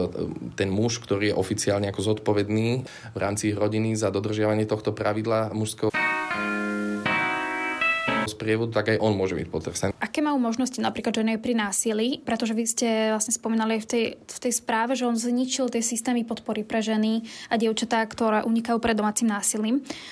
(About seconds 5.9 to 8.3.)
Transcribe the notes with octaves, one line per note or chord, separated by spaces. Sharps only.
D#4 F#4
G#2 F4
C4 D#4 E4 F#4
E5
C3 A3 C#4 D#4 E4